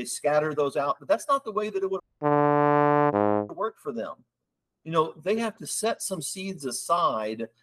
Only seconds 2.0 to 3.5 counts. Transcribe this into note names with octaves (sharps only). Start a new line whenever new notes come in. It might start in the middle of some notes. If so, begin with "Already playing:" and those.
D3
G#2